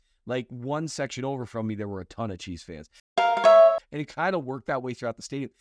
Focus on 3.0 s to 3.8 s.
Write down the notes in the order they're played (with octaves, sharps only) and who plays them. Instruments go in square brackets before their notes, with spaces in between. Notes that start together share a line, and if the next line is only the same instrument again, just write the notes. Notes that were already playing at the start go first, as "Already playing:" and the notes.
[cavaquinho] A#4 F5
F5
C#5 E5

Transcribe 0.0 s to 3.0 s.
Like one section over from me, there were a ton of Chiefs fans.